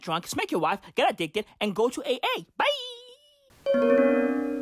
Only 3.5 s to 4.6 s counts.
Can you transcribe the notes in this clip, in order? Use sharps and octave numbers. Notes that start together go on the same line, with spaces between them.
C#5
B3
A#4
C4
D4